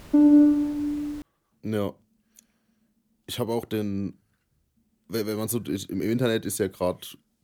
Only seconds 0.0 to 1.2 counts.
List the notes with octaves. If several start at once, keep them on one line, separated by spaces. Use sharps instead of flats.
D4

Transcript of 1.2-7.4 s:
Ja. Ich habe auch den, wenn man so, im Internet ist ja gerade